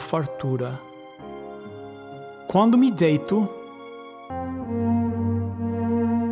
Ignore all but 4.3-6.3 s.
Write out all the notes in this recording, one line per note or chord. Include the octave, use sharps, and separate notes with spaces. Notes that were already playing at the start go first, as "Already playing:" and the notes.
Already playing: F2 C3 C4
G2 A#3
G2 A#3
G2 A#3